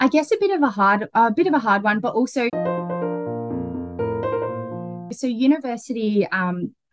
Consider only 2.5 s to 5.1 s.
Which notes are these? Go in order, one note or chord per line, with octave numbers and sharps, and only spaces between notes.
F3 D#5
C5
F3
C5
D4 A#4
A#2
F2
F2
A2 A#4
A2 C5
A#4
C5
A#2
F3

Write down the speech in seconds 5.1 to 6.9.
so university um